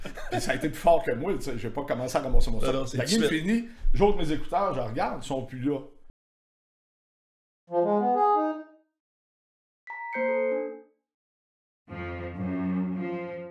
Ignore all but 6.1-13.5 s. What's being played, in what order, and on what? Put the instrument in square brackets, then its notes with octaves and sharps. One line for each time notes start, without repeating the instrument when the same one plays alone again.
[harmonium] F3
G#3
B3
G#4
D#4
[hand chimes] A#5 B6
A#3 C5 G6 C7 C#7
A4
D4
[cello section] F2 F3
F#2
F3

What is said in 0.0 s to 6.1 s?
puis ça a été plus fort que moi, sais, j'ai pas commencé à ramasser mon sac. La game finie, j'ôte mes écouteurs, je regarde, ils sont plus là.